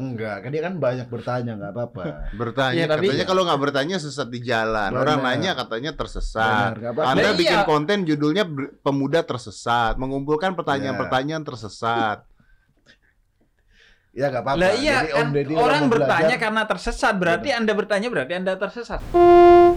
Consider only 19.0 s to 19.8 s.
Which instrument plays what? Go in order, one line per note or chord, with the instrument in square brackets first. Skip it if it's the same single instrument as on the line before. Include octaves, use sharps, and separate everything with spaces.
[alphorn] F4